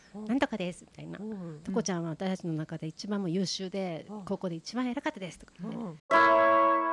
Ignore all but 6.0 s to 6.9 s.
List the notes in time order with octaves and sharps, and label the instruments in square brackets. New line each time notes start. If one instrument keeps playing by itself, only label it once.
[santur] A#3 E4 E5 [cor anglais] C#5